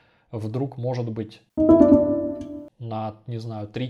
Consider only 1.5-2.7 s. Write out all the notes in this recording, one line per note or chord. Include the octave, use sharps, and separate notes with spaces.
D#4
E4
D4
D4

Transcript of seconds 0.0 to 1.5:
вдруг может быть